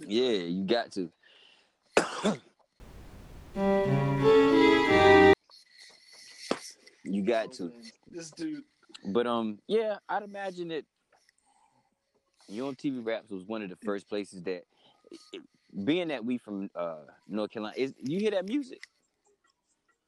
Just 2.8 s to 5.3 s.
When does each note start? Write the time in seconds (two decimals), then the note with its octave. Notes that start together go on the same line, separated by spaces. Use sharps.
3.56 G3
3.89 C#3
4.22 C#4 A4
4.54 E4 G#4
4.89 F#2 D#4 G4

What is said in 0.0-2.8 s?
Yeah, you got to.